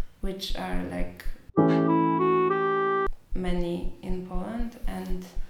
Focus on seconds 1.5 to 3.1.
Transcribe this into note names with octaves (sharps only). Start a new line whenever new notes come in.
E3 A3 C#4 G4
E4
F#4
G4